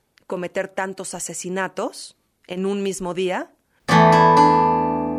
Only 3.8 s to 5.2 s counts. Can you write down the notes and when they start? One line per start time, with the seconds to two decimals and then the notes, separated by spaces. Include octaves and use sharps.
3.88 E2 E3 A3 D5
4.12 E4
4.37 D4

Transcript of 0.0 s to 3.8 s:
cometer tantos asesinatos en un mismo día.